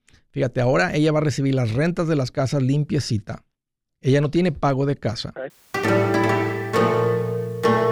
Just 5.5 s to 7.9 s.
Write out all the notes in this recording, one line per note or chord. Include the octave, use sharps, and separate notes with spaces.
G4
A2 G3 A4
E4
A4
G4
A#2 F3 A3 A4
A#2 A3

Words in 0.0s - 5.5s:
Fíjate, ahora ella va a recibir las rentas de las casas limpiecita. Ella no tiene pago de casa